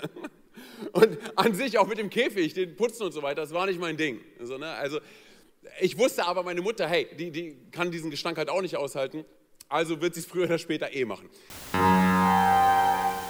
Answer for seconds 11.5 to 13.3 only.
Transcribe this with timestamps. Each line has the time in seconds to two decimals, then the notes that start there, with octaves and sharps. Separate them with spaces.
11.74 F#2
12.20 G5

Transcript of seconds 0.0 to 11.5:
Und an sich auch mit dem Käfig, den Putzen und so weiter, das war nicht mein Ding. Also, ne, also ich wusste aber, meine Mutter, hey, die, die kann diesen Gestank halt auch nicht aushalten. Also wird sie es früher oder später eh machen.